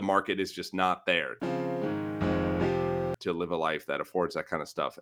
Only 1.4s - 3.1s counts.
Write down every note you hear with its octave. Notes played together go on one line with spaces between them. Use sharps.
C#3 F3 C4
G#2 D#3 G#3
F1 F2 D#3 G#3 C4
C3 F3 C4 G4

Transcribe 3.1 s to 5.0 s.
to live a life that affords that kind of stuff,